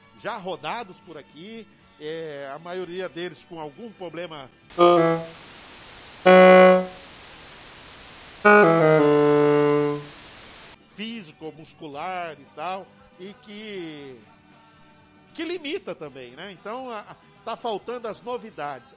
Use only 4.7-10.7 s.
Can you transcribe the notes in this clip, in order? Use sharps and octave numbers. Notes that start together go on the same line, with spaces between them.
F3
E3
F#3
G#3
E3
D#3
D3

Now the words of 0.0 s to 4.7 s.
já rodados por aqui, é, a maioria deles com algum problema